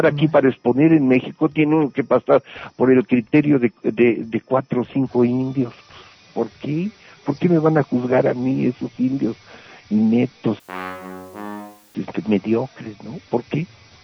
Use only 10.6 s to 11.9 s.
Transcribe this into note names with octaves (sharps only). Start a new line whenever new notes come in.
F#2
F#2
G#2